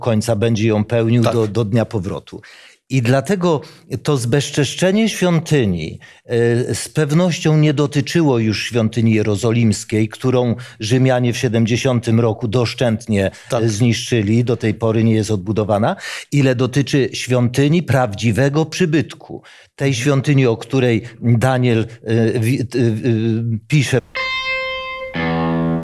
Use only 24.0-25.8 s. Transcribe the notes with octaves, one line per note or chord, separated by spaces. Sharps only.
C5
E2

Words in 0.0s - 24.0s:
końca, będzie ją pełnił Tak. do, do dnia powrotu. I dlatego to zbezczeszczenie świątyni e, z pewnością nie dotyczyło już świątyni jerozolimskiej, którą Rzymianie w 70 roku doszczętnie Tak. e, zniszczyli, do tej pory nie jest odbudowana, ile dotyczy świątyni prawdziwego przybytku. Tej świątyni, o której Daniel wi- e, e, pisze